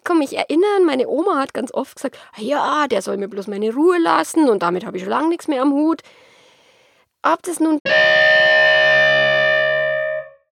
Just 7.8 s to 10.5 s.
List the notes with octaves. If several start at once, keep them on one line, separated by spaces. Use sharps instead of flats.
C#5 D#5